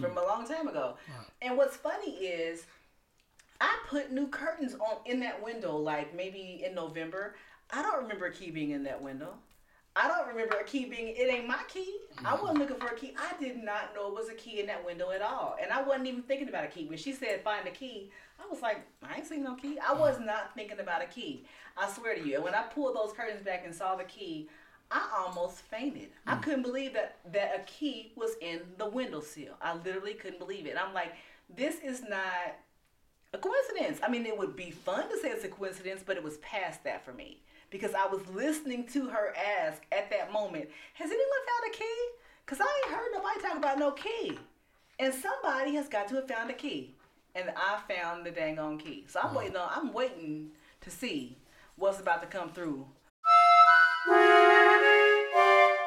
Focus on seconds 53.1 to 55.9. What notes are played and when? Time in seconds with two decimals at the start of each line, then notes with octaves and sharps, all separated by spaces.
53.26 F5 E6
53.66 B5 F#6 G6
54.07 F4 F#4 G#4
54.79 G#4 C#5
55.33 G4 D5 F5 C6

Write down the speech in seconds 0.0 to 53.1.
from a long time ago. And what's funny is, I put new curtains on in that window, like maybe in November. I don't remember a key being in that window. I don't remember a key being. It ain't my key. I mm-hmm. wasn't looking for a key. I did not know it was a key in that window at all, and I wasn't even thinking about a key. When she said find a key, I was like, I ain't seen no key. I mm-hmm. was not thinking about a key. I swear to you. And when I pulled those curtains back and saw the key, I almost fainted. I mm-hmm. couldn't believe that that a key was in the windowsill. I literally couldn't believe it. I'm like, this is not a coincidence. I mean, it would be fun to say it's a coincidence, but it was past that for me because I was listening to her ask at that moment, "Has anyone found a key?" Because I ain't heard nobody talk about no key, and somebody has got to have found a key, and I found the dang on key. So I'm waiting on. I'm waiting to see what's about to come through